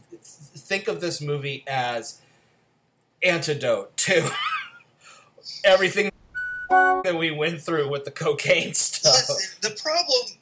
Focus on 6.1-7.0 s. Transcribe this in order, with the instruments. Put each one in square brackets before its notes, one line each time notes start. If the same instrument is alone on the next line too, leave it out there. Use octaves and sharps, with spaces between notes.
[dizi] F#6
[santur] C#4 F#4 C#6 [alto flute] F#5 [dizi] F#6